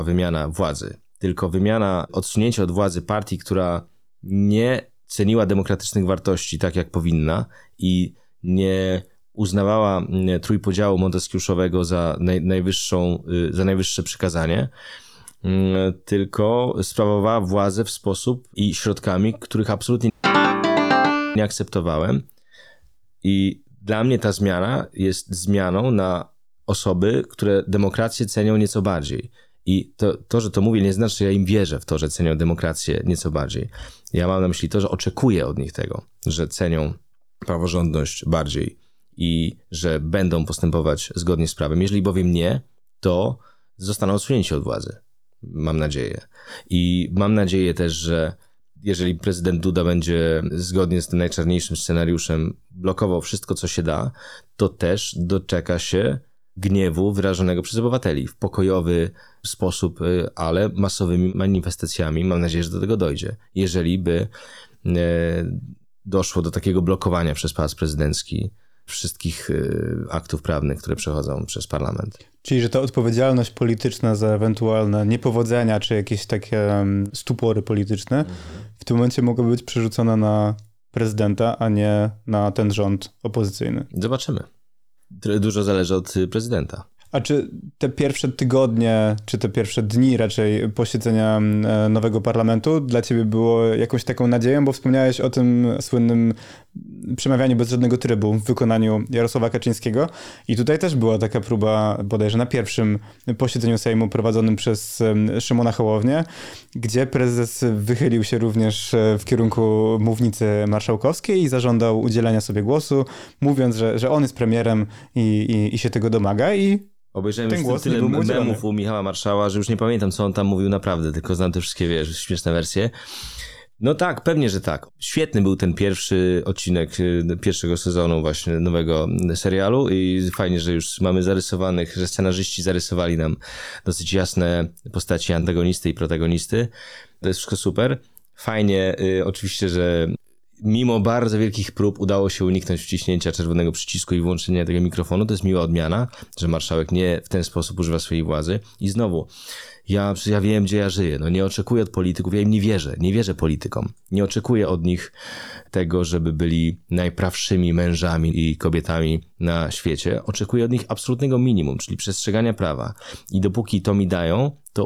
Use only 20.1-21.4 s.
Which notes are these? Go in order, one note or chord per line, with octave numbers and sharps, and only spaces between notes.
A2 G3 C4
D4
C4
E4
D4
C4
D4